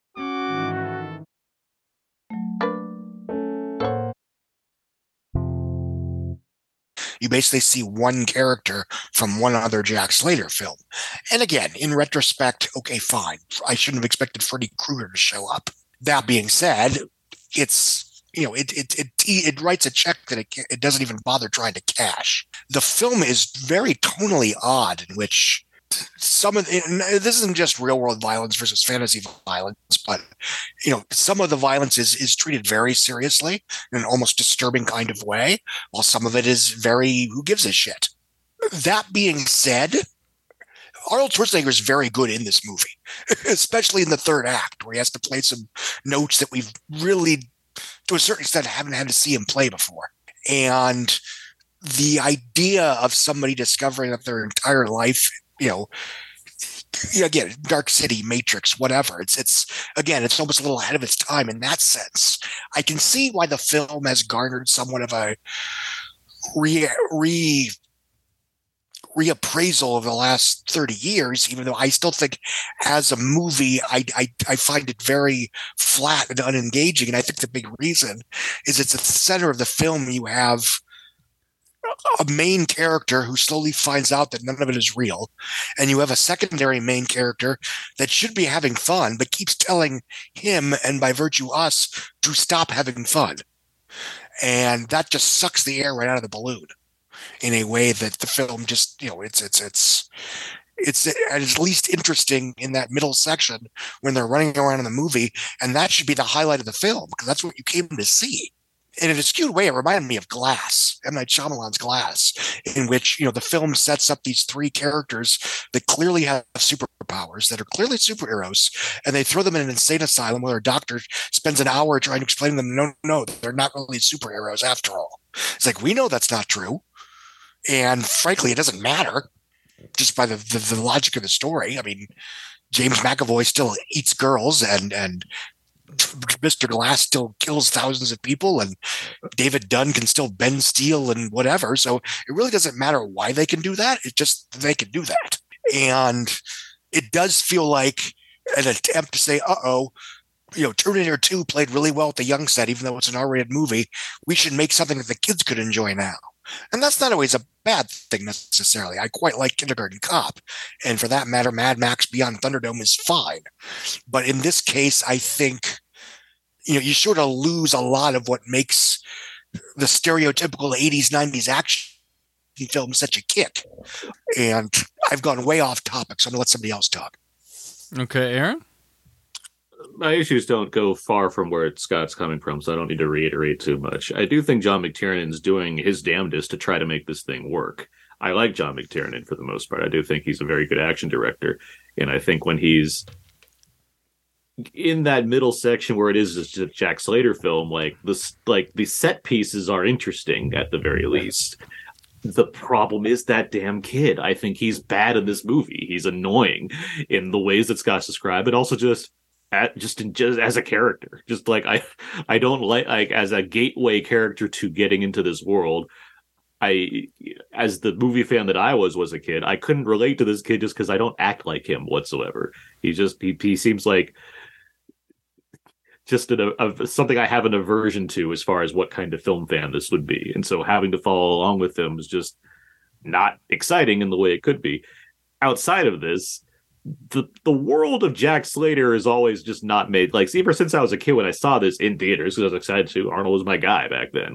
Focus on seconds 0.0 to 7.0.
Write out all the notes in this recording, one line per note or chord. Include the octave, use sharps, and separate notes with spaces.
C#4 F#4 D6
G#2 D#3 E3
A4
F#3 A3
A#3 D4 B4 A6
A3 C#4
A2 A#3 A4 C5 C#5 F#5
F2 C3 F3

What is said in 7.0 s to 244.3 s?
You basically see one character from one other Jack Slater film. And again, in retrospect, okay, fine. I shouldn't have expected Freddy Krueger to show up. That being said, it's you know it it it, it writes a check that it, it doesn't even bother trying to cash. The film is very tonally odd in which some of the, this isn't just real world violence versus fantasy violence, but you know some of the violence is is treated very seriously in an almost disturbing kind of way, while some of it is very who gives a shit. That being said, Arnold Schwarzenegger is very good in this movie, especially in the third act where he has to play some notes that we've really, to a certain extent, haven't had to see him play before. And the idea of somebody discovering that their entire life, you know, again, Dark City, Matrix, whatever. It's it's again, it's almost a little ahead of its time in that sense. I can see why the film has garnered somewhat of a re re reappraisal of the last 30 years, even though I still think as a movie, I, I, I find it very flat and unengaging. And I think the big reason is it's at the center of the film. You have a main character who slowly finds out that none of it is real. And you have a secondary main character that should be having fun, but keeps telling him and by virtue us to stop having fun. And that just sucks the air right out of the balloon in a way that the film just, you know, it's, it's, it's, it's at its least interesting in that middle section when they're running around in the movie. And that should be the highlight of the film because that's what you came to see in a skewed way, it reminded me of Glass, M. Night Shyamalan's Glass, in which, you know, the film sets up these three characters that clearly have superpowers, that are clearly superheroes, and they throw them in an insane asylum where a doctor spends an hour trying to explain to them, no, no, they're not really superheroes after all. It's like, we know that's not true. And frankly, it doesn't matter just by the, the, the logic of the story. I mean, James McAvoy still eats girls and, and Mr. Glass still kills thousands of people and David Dunn can still bend steel and whatever. So it really doesn't matter why they can do that. It just, they can do that. And it does feel like an attempt to say, uh oh, you know, Terminator 2 played really well at the young set, even though it's an R rated movie. We should make something that the kids could enjoy now. And that's not always a bad thing necessarily. I quite like Kindergarten Cop. And for that matter, Mad Max Beyond Thunderdome is fine. But in this case, I think, you know, you sort of lose a lot of what makes the stereotypical 80s, 90s action film such a kick. And I've gone way off topic, so I'm going to let somebody else talk. Okay, Aaron? My issues don't go far from where Scott's coming from, so I don't need to reiterate too much. I do think John McTiernan's doing his damnedest to try to make this thing work. I like John McTiernan for the most part. I do think he's a very good action director, and I think when he's in that middle section where it is just a Jack Slater film, like this, like the set pieces are interesting at the very least. The problem is that damn kid. I think he's bad in this movie. He's annoying in the ways that Scott's described, but also just at just in, just as a character. Just like i i don't like like as a gateway character to getting into this world i as the movie fan that i was was a kid i couldn't relate to this kid just because i don't act like him whatsoever. He just he, he seems like just an, a, something i have an aversion to as far as what kind of film fan this would be. And so having to follow along with him is just not exciting in the way it could be. Outside of this the the world of Jack Slater is always just not made like ever since I was a kid when I saw this in theaters because I was excited to Arnold was my guy back then.